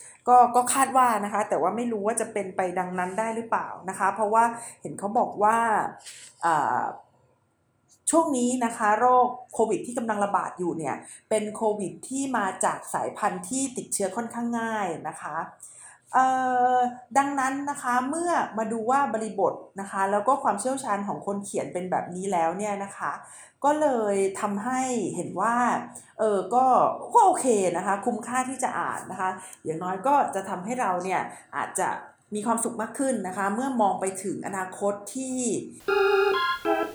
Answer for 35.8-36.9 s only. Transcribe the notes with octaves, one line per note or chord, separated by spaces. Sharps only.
G4 G#4 D#6 F6
C6 F6 G#6
E4 G#4 E5 G5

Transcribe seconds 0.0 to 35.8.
ก็ก็คาดว่านะคะ แต่ว่าไม่รู้ว่าจะเป็นไปดังนั้นได้หรือเปล่านะคะ เพราะว่าเห็นเขาบอกว่าช่วงนี้นะคะโรคโควิดที่กำลังระบาดอยู่เนี่ยเป็นโควิดที่มาจากสายพันธุ์ที่ติดเชื้อค่อนข้างง่ายนะคะดังนั้นนะคะเมื่อมาดูว่าบริบทนะคะแล้วก็ความเชี่ยวชาญของคนเขียนเป็นแบบนี้แล้วเนี่ยนะคะก็เลยทำให้เห็นว่าเออก็ก็โอเคนะคะ คุ้มค่าที่จะอ่านนะคะอย่างน้อยก็จะทำให้เราเนี่ยอาจจะมีความสุขมากขึ้นนะคะ เมื่อมองไปถึงอนาคตที่